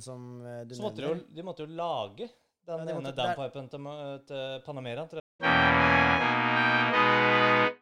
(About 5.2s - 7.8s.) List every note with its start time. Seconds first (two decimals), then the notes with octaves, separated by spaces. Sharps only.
5.42 E2 B2 A#3 C#4 G5
5.79 G#5
6.17 B2 A#3 D#4
6.54 G5
6.92 B2 G#3 B3 D#4 D#5
7.30 B4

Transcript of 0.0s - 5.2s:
som eh, du så måtte de, jo, de måtte jo lage den Ja, ene downpipen til, til Panamera, tror